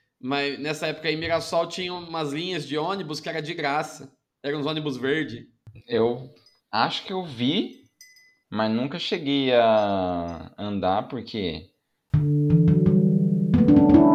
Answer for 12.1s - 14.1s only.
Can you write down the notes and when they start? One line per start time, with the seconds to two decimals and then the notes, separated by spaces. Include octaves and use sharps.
12.14 D3
12.50 E3
12.68 F#3
12.86 G3
13.54 B3
13.58 A3
13.68 D4
13.76 C#4
13.89 D4
13.94 E4